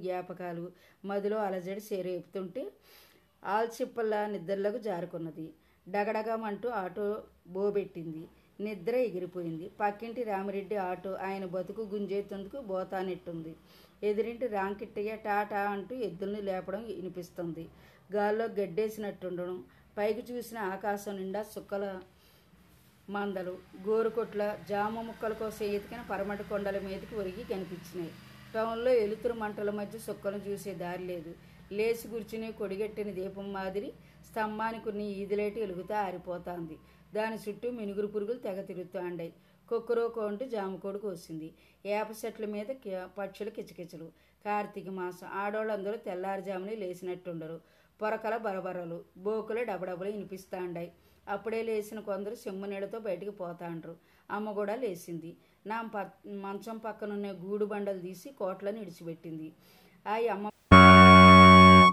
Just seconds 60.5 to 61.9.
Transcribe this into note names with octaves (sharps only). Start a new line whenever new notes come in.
F#2 C#6